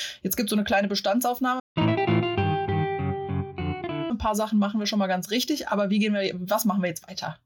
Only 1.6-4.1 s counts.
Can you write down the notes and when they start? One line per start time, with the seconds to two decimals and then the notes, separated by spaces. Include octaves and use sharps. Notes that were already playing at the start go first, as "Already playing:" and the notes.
1.77 A2 E3 D#4
1.88 E4
1.97 G4
2.07 A2 E3 F4
2.23 F4
2.37 G2 G4
2.43 D#3
2.68 G2 D#3 G4
2.99 F#2 C#3
3.29 F#2 C#3
3.58 F2 D3 F#4
3.84 F4
3.89 D3 E4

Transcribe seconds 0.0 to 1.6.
Jetzt gibt es so eine kleine Bestandsaufnahme.